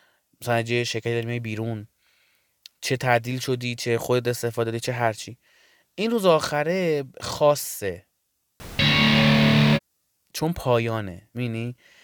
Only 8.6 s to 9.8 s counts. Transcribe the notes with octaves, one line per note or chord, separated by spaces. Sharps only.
D2 C#5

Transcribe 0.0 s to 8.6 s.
مثلا جه شرکتی داری بیرون. چه تعدیل شدی چه خود استفاده دادی چه هرچی این روز آخره خاصه.